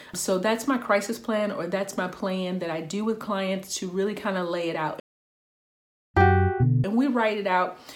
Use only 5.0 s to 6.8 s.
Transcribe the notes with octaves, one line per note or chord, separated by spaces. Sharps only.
F#2 F#4 G4
B2 D3